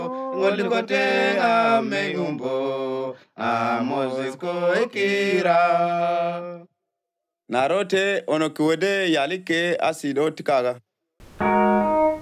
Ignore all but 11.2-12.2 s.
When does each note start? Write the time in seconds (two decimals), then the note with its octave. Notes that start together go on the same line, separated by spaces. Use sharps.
11.41 G#3 F#4 A#4
11.81 D#4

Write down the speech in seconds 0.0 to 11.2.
ngol kote ame umbo. Amos ko kira. Narote ono ki wede yali ke asido tikaga.